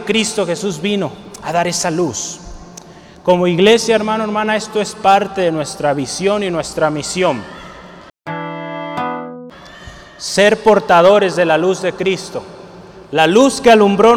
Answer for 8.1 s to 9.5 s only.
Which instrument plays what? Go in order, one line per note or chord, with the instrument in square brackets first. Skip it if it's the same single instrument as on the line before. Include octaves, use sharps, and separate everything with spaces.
[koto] E3 [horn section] D4 E4
[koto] B3